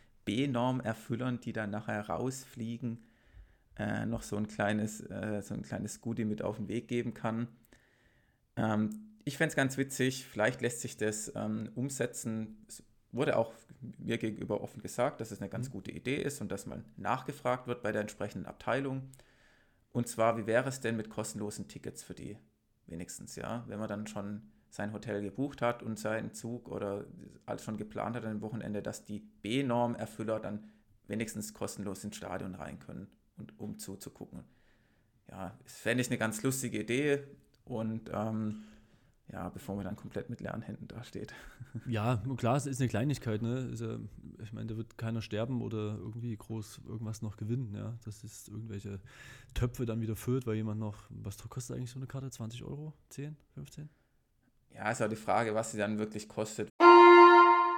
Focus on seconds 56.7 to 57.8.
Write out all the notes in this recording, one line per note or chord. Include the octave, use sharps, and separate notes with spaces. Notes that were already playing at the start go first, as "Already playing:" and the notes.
F4 A#5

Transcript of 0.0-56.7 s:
B-Norm-Erfüllern, die dann nachher rausfliegen, äh, noch so ein kleines, äh, so ein kleines Goodie mit auf den Weg geben kann. Ähm, ich fände es ganz witzig, vielleicht lässt sich das ähm, umsetzen. Wurde auch mir gegenüber offen gesagt, dass es eine ganz mhm. gute Idee ist und dass man nachgefragt wird bei der entsprechenden Abteilung. Und zwar, wie wäre es denn mit kostenlosen Tickets für die wenigstens, ja? Wenn man dann schon sein Hotel gebucht hat und seinen Zug oder alles schon geplant hat dem Wochenende, dass die B-Norm-Erfüller dann wenigstens kostenlos ins Stadion rein können und um zuzugucken. Ja, das fände ich eine ganz lustige Idee und ähm, ja, bevor man dann komplett mit leeren Händen dasteht. Ja, klar, es ist eine Kleinigkeit, ne? Ja, ich meine, da wird keiner sterben oder irgendwie groß irgendwas noch gewinnen, ja. Das ist irgendwelche Töpfe dann wieder füllt, weil jemand noch, was kostet eigentlich so eine Karte? 20 Euro? 10, 15? Ja, ist auch die Frage, was sie dann wirklich kostet,